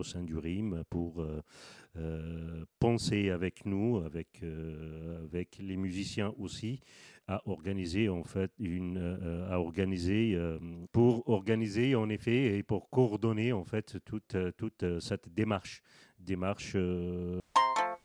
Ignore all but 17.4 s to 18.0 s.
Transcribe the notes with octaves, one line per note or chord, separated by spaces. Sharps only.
C3 A#5 C6
F3 A3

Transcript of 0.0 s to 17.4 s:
sein du RIM pour euh, euh, penser avec nous, avec, avec les musiciens aussi, à organiser en fait une, à organiser pour organiser en effet et pour coordonner en fait toute, toute cette démarche, démarche